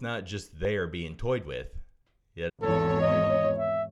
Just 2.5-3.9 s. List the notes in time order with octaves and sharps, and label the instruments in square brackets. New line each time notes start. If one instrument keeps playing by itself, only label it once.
[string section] G#1 E2 C#5 [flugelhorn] A4
[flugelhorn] D#5
E5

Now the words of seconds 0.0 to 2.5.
not just there being toyed with, you